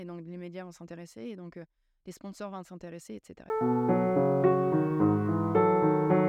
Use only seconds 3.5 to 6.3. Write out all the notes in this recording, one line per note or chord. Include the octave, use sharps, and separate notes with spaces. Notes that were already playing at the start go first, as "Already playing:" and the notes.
Already playing: A4
B2
F#3
C#3
F#3 F#4
D#3
G#2
E3
F#3 A4
D#3
F#3